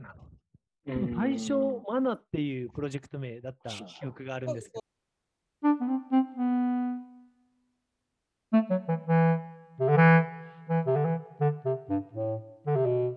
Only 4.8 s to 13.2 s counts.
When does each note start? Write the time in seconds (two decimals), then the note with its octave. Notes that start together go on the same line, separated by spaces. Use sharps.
5.64 D4
5.81 B3
5.88 C4
6.12 C4
6.36 B3
8.53 A3
8.70 F#3
8.88 E3
9.06 E3
9.80 C3
9.88 D3
9.97 E3
10.69 E3
10.86 C3
10.95 D3
11.05 E3
11.40 D3
11.65 C3
11.89 G2
12.13 A2
12.66 D3
12.76 C3
12.86 B2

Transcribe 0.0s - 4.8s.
なるほど。うん最初、マナっていうプロジェクト名だった記憶があるんですけど。